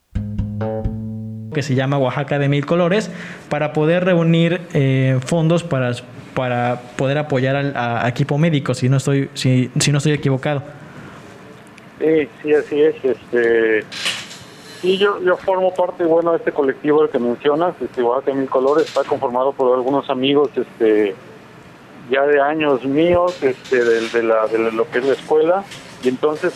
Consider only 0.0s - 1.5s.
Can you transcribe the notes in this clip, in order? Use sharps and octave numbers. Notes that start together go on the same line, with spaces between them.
G#2
G#2
A2
A2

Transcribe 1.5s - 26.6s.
que se llama Oaxaca de Mil Colores para poder reunir eh, fondos para, para poder apoyar al equipo médico, si no estoy, si, si no estoy equivocado. Sí, sí, así es. Este, sí, yo, yo formo parte, bueno, de este colectivo del que mencionas, este, Oaxaca Mil Colores, está conformado por algunos amigos, este, ya de años míos, este, de, la, de lo que es la escuela, y entonces,